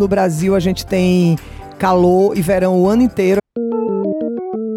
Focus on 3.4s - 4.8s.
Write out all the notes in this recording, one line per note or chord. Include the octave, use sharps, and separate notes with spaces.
A#3
A4
G3
D#4
A#3
F#4
A3